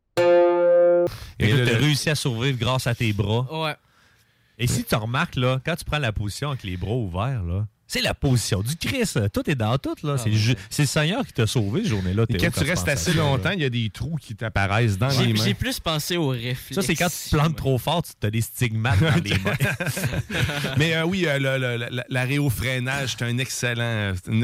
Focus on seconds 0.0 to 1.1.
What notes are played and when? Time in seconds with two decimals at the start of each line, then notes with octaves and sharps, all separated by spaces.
0.17 F3